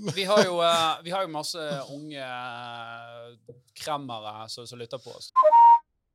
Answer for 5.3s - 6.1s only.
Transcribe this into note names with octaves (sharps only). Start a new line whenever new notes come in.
C6
D#5
A#5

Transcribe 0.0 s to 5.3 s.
vi, har jo, eh, vi har jo masse unge eh, kremmere som, som lytter på oss.